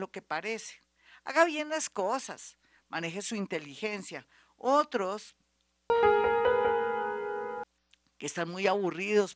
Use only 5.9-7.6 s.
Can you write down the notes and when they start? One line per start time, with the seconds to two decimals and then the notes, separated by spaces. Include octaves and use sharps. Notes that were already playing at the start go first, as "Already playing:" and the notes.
Already playing: A#4
6.03 G#4
6.24 A#4
6.45 B4
6.65 A#4